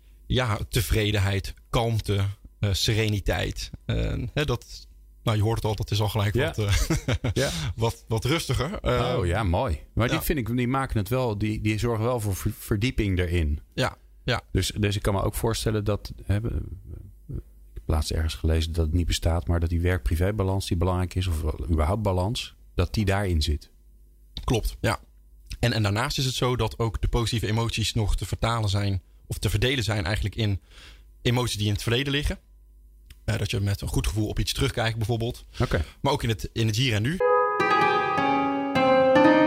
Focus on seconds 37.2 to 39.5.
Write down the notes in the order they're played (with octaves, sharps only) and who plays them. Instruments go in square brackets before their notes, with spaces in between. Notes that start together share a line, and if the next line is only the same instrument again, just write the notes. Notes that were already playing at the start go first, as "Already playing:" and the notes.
Already playing: [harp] G#4 B4
G4
G#4
G4
C#4
C4
D4
D#4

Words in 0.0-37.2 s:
ja, tevredenheid, kalmte, eh, sereniteit. Eh, hè, dat, nou, je hoort het al, dat is al gelijk Ja. wat, eh, Ja. wat, wat rustiger. Eh, oh ja, mooi. Maar ja. die vind ik, die maken het wel, die, die zorgen wel voor ver- verdieping erin. ja, ja, Dus, dus ik kan me ook voorstellen dat. Hè, ik heb laatst ergens gelezen dat het niet bestaat, maar dat die werk-privé-balans die belangrijk is, of überhaupt balans, dat die daarin zit. klopt. Ja. En, en daarnaast is het zo dat ook de positieve emoties nog te vertalen zijn, of te verdelen zijn eigenlijk in emoties die in het verleden liggen. Eh, dat je met een goed gevoel op iets terugkijkt, bijvoorbeeld. Maar ook in het, in het hier en nu.